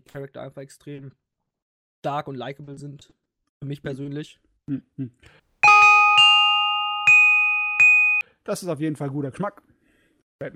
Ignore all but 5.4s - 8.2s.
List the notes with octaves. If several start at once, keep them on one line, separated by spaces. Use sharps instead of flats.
G#5 D#6 D#7
D#7
F7
D#7
D#7